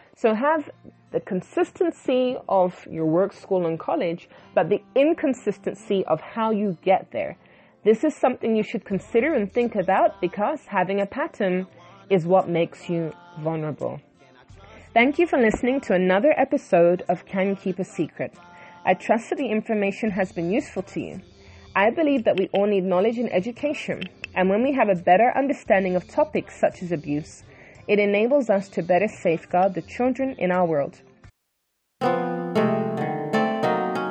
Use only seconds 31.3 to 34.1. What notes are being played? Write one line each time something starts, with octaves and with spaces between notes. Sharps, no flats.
F3 B3 C4
C3 G#3 A3
D3 D#3
A3 C4 D5
F#3 A#3 D#4
C#4